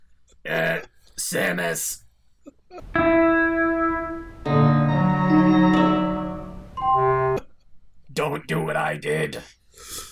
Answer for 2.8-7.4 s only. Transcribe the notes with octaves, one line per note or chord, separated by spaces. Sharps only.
E4
A#2 D3 D#4
F#3 A#5
D#4
D5 E5
G5 C6
C3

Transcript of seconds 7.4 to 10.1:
Don't do what I did.